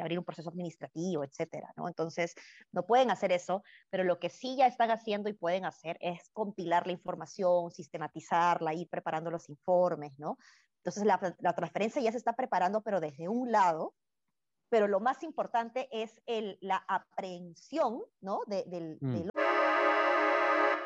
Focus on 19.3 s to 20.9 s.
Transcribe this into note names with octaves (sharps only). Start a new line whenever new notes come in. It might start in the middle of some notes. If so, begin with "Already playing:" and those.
D#4 F4 G#4 C#5 D5 E5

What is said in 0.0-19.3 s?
abrir un proceso administrativo, etcétera, ¿no? Entonces, no pueden hacer eso, pero lo que sí ya están haciendo y pueden hacer es compilar la información, sistematizarla, ir preparando los informes, ¿no? Entonces, la, la transferencia ya se está preparando, pero desde un lado, pero lo más importante es el, la aprehensión ¿no? mm. del,